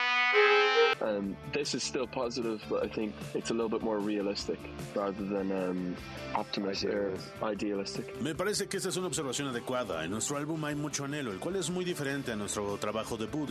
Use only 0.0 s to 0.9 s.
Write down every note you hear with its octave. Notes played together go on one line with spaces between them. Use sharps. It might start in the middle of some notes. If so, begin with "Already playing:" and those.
Already playing: B3
C4 G#4
A#4